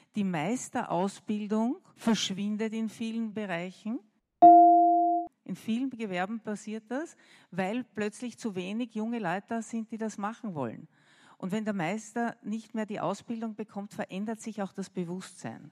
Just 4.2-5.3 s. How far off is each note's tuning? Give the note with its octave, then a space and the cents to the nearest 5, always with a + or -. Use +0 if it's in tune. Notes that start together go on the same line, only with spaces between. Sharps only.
E4 +15 F5 +0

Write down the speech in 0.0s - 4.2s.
die Meisterausbildung verschwindet in vielen Bereichen,